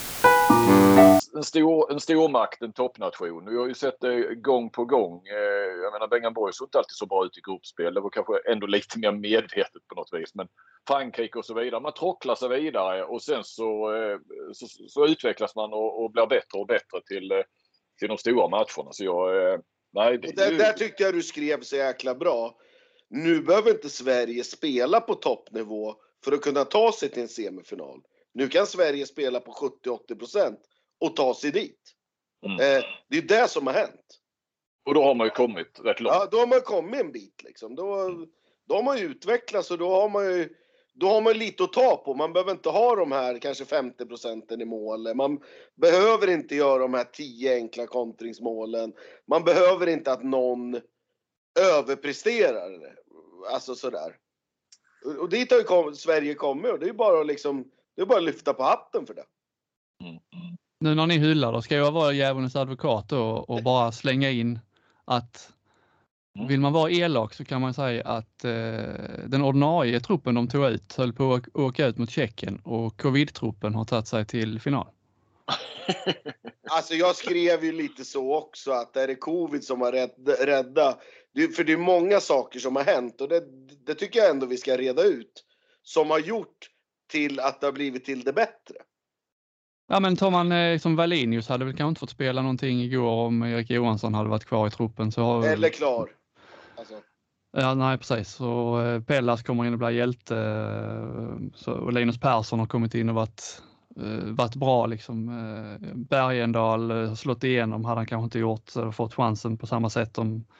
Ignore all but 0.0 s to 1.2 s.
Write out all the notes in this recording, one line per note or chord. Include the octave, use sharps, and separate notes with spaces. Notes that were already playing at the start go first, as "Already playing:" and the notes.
B4 G#5
A#2 A#5 D6
G2
D4 E5 F#5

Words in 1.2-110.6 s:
en, stor, en stormakt, en toppnation. Vi har ju sett det gång på gång. Eh, jag menar Bengan Borg såg inte alltid så bra ut i gruppspel. Det var kanske ändå lite mer medvetet på något vis. Men Frankrike och så vidare. Man trocklar sig vidare och sen så, så, så utvecklas man och, och, blir bättre och bättre till, till de stora matcherna. Så jag, nej, det, där, där tyckte jag du skrev så jäkla bra. Nu behöver inte Sverige spela på toppnivå för att kunna ta sig till en semifinal. Nu kan Sverige spela på 70-80% och ta sig dit. Mm. Eh, det är det som har hänt. Och då har man ju kommit rätt långt. Ja, då har man kommit en bit liksom. Då, då har man ju utvecklats och då har man ju då har man lite att ta på. Man behöver inte ha de här kanske 50 procenten i mål. Man behöver inte göra de här 10 enkla kontringsmålen. Man behöver inte att någon överpresterar. Alltså sådär. Och dit har ju kom, Sverige kommit och det är bara att liksom, det är bara att lyfta på hatten för det. Mm. Nu när ni hyllar då, ska jag vara djävulens advokat då och bara slänga in att mm. vill man vara elak så kan man säga att eh, den ordinarie truppen de tog ut höll på att åka ut mot Tjeckien och covid-truppen har tagit sig till final. alltså jag skrev ju lite så också att är det covid som har rädda, för det är många saker som har hänt och det, det tycker jag ändå vi ska reda ut. Som har gjort till att det har blivit till det bättre. Ja men tar man eh, som Wallinius hade väl kanske inte fått spela någonting igår om Erik Johansson hade varit kvar i truppen. Så har Eller klar. Ja, nej precis. Så eh, Pellas kommer in och blir hjälte. Eh, så, och Linus Persson har kommit in och varit uh, varit bra liksom. Bergendal uh, slått igenom hade han kanske inte gjort, fått chansen på samma sätt om...